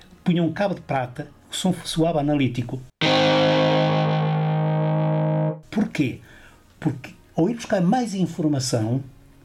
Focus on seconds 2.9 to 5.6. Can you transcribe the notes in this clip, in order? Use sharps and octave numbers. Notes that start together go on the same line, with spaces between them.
D#3 C4